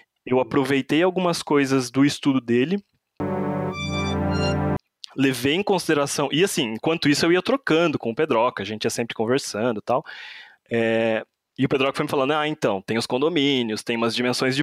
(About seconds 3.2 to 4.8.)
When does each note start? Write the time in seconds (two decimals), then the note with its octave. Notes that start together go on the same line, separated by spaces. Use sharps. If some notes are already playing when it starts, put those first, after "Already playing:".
Already playing: G2 D3 F#3
3.70 F2 D3 G3 D6
4.30 F6